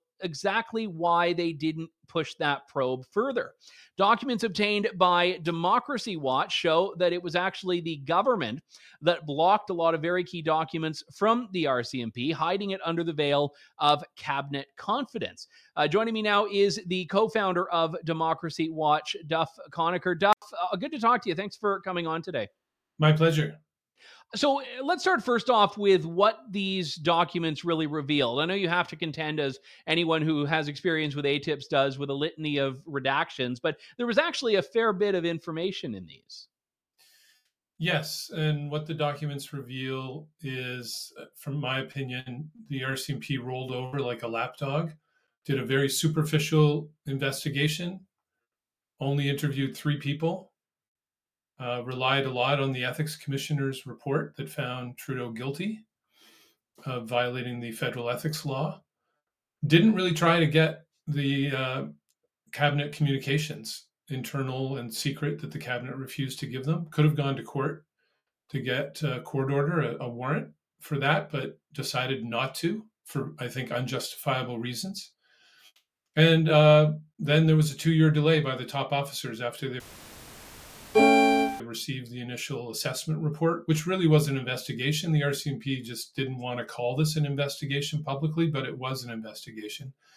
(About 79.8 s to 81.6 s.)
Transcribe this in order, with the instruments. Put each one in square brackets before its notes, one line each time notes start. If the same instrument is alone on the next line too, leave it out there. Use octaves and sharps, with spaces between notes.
[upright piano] A3 C#4 [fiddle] G5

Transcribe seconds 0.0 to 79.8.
exactly why they didn't push that probe further. Documents obtained by Democracy Watch show that it was actually the government that blocked a lot of very key documents from the RCMP, hiding it under the veil of cabinet confidence. Uh, joining me now is the co founder of Democracy Watch, Duff Conacher. Duff, uh, good to talk to you. Thanks for coming on today. My pleasure. So uh, let's start first off with what these documents really revealed. I know you have to contend, as anyone who has experience with ATIPs does, with a litany of redactions, but there was actually a fair bit of information in these. Yes, and what the documents reveal is, uh, from my opinion, the RCMP rolled over like a lapdog, did a very superficial investigation, only interviewed three people, uh, relied a lot on the ethics commissioner's report that found Trudeau guilty of violating the federal ethics law. Didn't really try to get the uh, cabinet communications, internal and secret, that the cabinet refused to give them. Could have gone to court to get a court order, a, a warrant for that, but decided not to for, I think, unjustifiable reasons. And uh, then there was a two year delay by the top officers after they